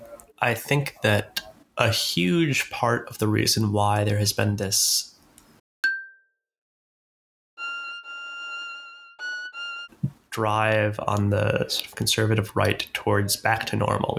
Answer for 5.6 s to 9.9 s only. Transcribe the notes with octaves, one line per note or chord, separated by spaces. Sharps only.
G6
F6
F6
F#6
F6